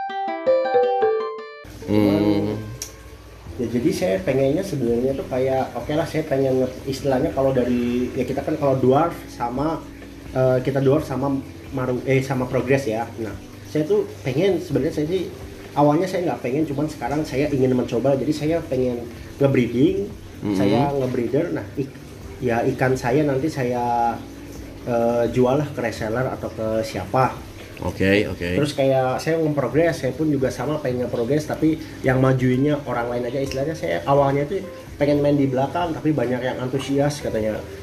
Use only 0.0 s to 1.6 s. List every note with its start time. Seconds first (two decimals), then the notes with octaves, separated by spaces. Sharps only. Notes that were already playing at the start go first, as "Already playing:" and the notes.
Already playing: G5
0.09 G4
0.28 E4
0.46 C5 D5
0.65 G5
0.74 B4
0.83 G4
1.01 A4 D5
1.20 C6
1.38 D5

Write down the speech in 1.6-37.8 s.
Cuman Hmm. ya jadi saya pengennya sebenarnya tuh kayak oke lah saya pengen nge- istilahnya kalau dari ya kita kan kalau dwarf sama eh, kita dwarf sama maru eh sama progress ya. Nah saya tuh pengen sebenarnya saya sih awalnya saya nggak pengen cuman sekarang saya ingin mencoba. Jadi saya pengen ngebreeding Mhm. saya ngebreeder. Nah ik- ya ikan saya nanti saya eh, jual lah ke reseller atau ke siapa Oke, oke. Terus kayak saya ngeprogres, saya pun juga sama pengen ngeprogres tapi yang majuinnya orang lain aja istilahnya saya awalnya tuh pengen main di belakang tapi banyak yang antusias katanya.